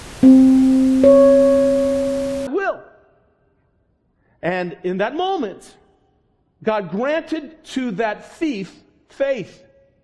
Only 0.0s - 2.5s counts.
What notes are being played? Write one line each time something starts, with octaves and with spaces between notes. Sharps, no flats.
C4
C#5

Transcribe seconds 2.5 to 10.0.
will. And in that moment, God granted to that thief faith